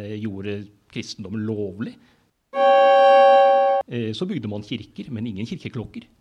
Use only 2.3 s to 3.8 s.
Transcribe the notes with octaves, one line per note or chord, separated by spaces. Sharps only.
C#5 G5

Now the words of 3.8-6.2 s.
så bygde man kirker, men ingen kirkeklokker.